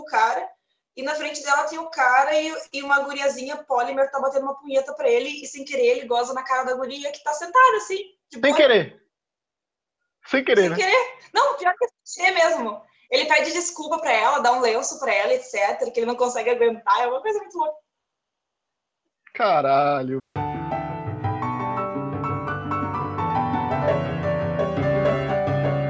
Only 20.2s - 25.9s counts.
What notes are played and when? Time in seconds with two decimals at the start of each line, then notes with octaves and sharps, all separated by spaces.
20.36 D2 F#5 A5
20.54 E3
20.71 E3 E5 G5
20.90 D2
21.06 B1
21.24 B1 G5 B5
21.42 B2 A5 C#6
21.59 G3 A5 C#6
21.77 G3 C#6 E6
21.95 C#3
22.13 D2
22.24 C#6 E6
22.30 D2
22.47 G1 D6 F#6
22.65 G2
22.71 C#6 E6
22.83 F#3
22.94 B5 D6
23.00 G1
23.18 E2 A5 C#6
23.30 A5
23.35 B2 G5 B5
23.53 F#3 F#5 A5
23.70 F#1 E5 G5
23.81 D5
23.88 E2 C#5 E5
24.06 E2
24.23 E2 D5
24.41 E2
24.59 G3 C#5
24.77 C#2
24.83 D5
24.94 G3
25.05 C#5 E5
25.11 G3
25.28 G3 D5 F#5
25.47 C#2 D5
25.64 C#2 C#5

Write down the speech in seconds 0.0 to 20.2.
cara, e na frente dela tem o cara e, e uma guriazinha polímer tá batendo uma punheta pra ele, e sem querer ele goza na cara da guria que tá sentada, assim. Sem boa, querer. Sem querer, sem né? querer. Não, pior que é mesmo. Ele pede desculpa pra ela, dá um lenço pra ela, etc, que ele não consegue aguentar, é uma coisa muito louca. Caralho,